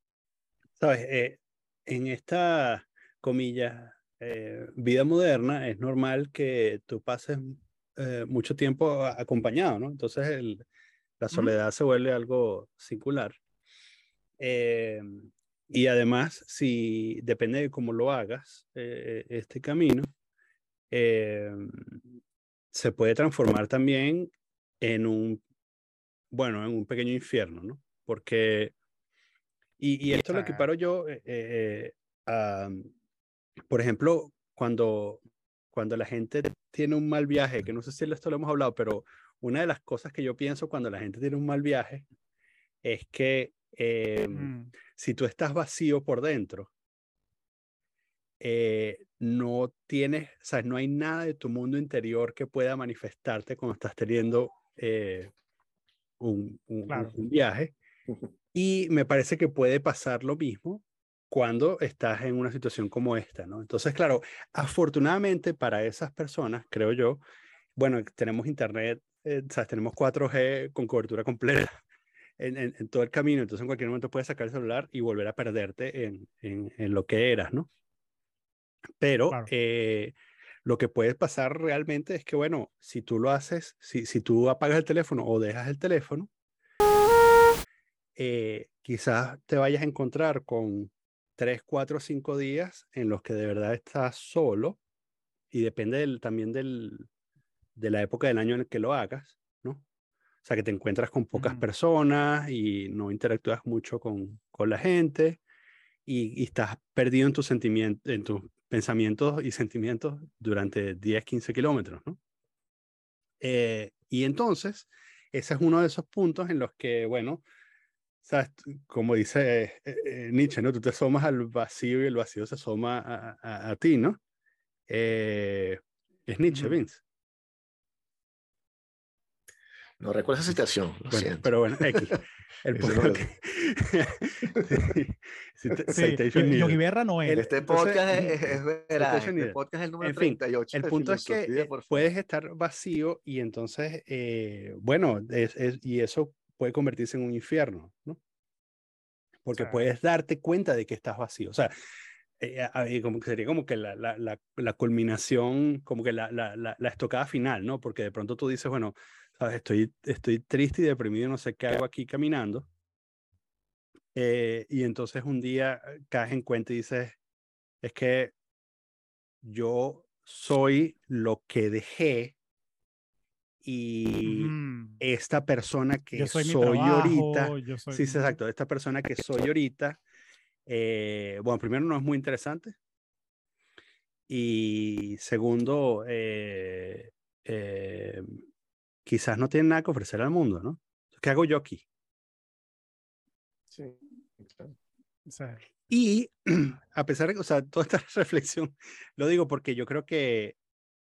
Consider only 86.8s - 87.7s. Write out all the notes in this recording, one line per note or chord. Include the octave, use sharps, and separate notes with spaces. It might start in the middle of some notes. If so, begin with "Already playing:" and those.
Already playing: G#4
A#4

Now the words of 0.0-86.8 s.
Sabes, Eh, en esta comilla eh, vida moderna es normal que tú pases eh, mucho tiempo acompañado, ¿no? Entonces el- la soledad se vuelve algo singular. Eh, y además, si depende de cómo lo hagas, eh, este camino, eh, se puede transformar también en un, bueno, en un pequeño infierno, ¿no? Porque, y, y esto lo equiparo yo, eh, eh, a, por ejemplo, cuando, cuando la gente tiene un mal viaje, que no sé si esto lo hemos hablado, pero una de las cosas que yo pienso cuando la gente tiene un mal viaje es que eh, Mm, si tú estás vacío por dentro, eh, no tienes, o sea, no hay nada de tu mundo interior que pueda manifestarte cuando estás teniendo eh, un, un- Claro. un viaje. Y me parece que puede pasar lo mismo cuando estás en una situación como esta, ¿no? Entonces, claro, afortunadamente para esas personas, creo yo, bueno, tenemos internet, eh, o sea, tenemos 4G con cobertura completa en, en- en todo el camino, entonces en cualquier momento puedes sacar el celular y volver a perderte en, en- lo que eras, ¿no? Pero Claro. eh, lo que puede pasar realmente es que, bueno, si tú lo haces, si, si tú apagas el teléfono o dejas el teléfono,